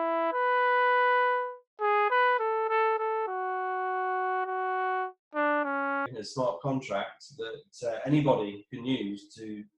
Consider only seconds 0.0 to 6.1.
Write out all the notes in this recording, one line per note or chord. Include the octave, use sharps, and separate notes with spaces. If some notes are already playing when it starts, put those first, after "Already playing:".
Already playing: E4
B4
G#4
B4
A4
A4
A4
F#4
F#4
D4
C#4